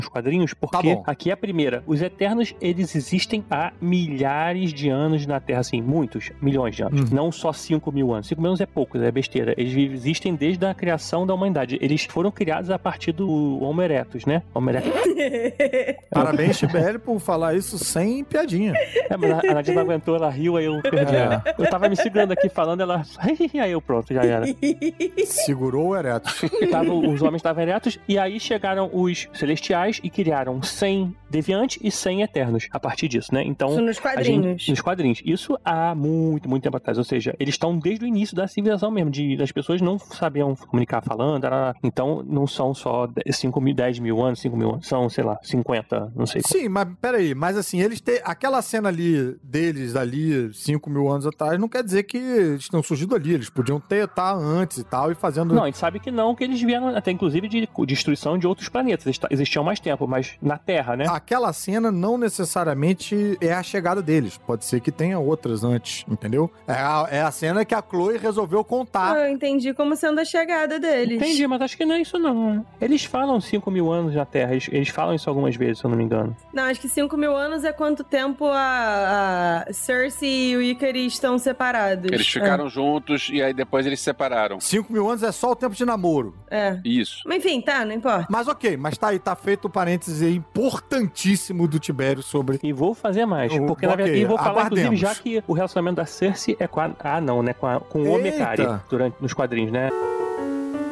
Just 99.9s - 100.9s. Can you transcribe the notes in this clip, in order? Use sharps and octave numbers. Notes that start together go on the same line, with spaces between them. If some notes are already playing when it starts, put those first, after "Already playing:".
Already playing: F#4 A4
A#4
F#4
C#4
D4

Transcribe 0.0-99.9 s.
os quadrinhos, porque Tá aqui é a primeira. Os Eternos, eles existem há milhares de anos na Terra, assim, muitos, milhões de anos. Uhum. Não só 5 mil anos. 5 mil anos é pouco, é besteira. Eles existem desde a criação da humanidade. Eles foram criados a partir do Homo erectus, né? Homo erectus. Parabéns, Tibério, por falar isso sem piadinha. É, mas a a Nadia não aguentou, ela riu, aí eu perdi. É. ela. Eu tava me segurando aqui falando, ela. aí eu pronto, já era. Segurou o Eretos. Tava- os homens estavam eretos, e aí chegaram os celestiais e criaram 100 deviantes e 100 eternos a partir disso, né? Então. Isso nos quadrinhos. gente- nos quadrinhos. Isso há muito, muito tempo atrás. Ou seja, eles estão desde o início da civilização mesmo. De, as pessoas não sabiam comunicar falando. Tarará. Então, não são só 5 mil, 10 mil anos, 5 mil anos, são, sei lá, 50, não sei. Sim, mas peraí, mas assim, eles têm. Aquela cena ali deles ali, 5 mil anos atrás, não quer dizer que eles tenham surgido ali. Eles podiam ter tá antes e tal, e fazendo. Não, a gente sabe que não, que eles vieram até inclusive de destruição de outros planetas. Eles existiam mais tempo, mas na Terra, né? Aquela cena não necessariamente é a chegada deles. Pode ser que tenha outras antes, entendeu? É a, é a cena que a Chloe resolveu contar. Eu entendi como sendo a chegada deles. Entendi, mas acho que não é isso não. Eles falam 5 mil anos na Terra, eles, eles falam isso algumas vezes, se eu não me engano. Não, acho que 5 mil anos é quanto tempo a, a Cersei e o Ikari estão separados. Eles ficaram juntos e aí depois eles se separaram. 5 mil anos é só o tempo de namoro. É. é. Isso. Mas enfim, tá, não importa. Mas ok, mas tá aí, tá feito o parênteses aí importantíssimo do Tibério sobre. E vou fazer mais, O- porque na ok, verdade, e vou falar inclusive aguardemos. já que o relacionamento da Cersei é com a, ah não, né, com, a, com o. Omekari durante nos quadrinhos, né?